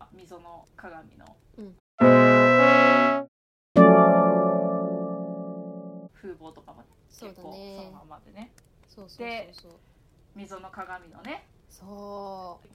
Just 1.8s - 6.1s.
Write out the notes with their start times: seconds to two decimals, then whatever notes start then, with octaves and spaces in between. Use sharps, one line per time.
2.01 B2 G#3 C5 E5
2.59 C#4
3.76 F3 F#3 A3 C#4 D5